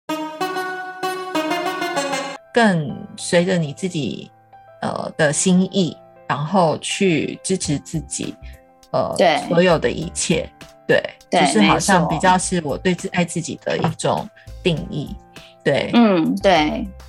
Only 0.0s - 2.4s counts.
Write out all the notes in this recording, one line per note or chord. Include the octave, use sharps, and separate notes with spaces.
D#4
F#4
F#4
F#4
D#4
F4
F#4
F4
C#4
C4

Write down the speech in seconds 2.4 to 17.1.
更随着你自己呃的心意，然后去支持自己，呃，对，所有的一切，对，就是好像比较是我对自爱自己的一种定义，对，嗯，对。